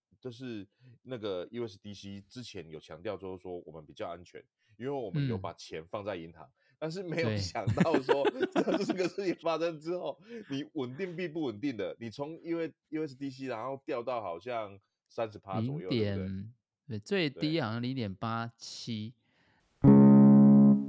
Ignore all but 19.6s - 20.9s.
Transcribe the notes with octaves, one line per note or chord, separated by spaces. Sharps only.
C#3 G#3